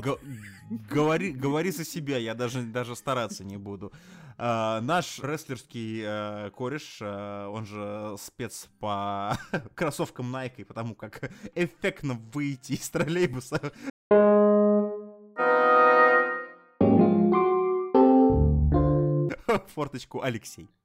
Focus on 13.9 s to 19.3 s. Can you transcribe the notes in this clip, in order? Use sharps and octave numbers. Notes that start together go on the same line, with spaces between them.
G#3
F3 B3 C4 D#4 A#4 D#5
G#2 F#3 G#3 A#3 C#4 G4
F3 G#3 F4
F#4 C6 D6
C4 G4 A4
G#1 D2
D3 F4 C5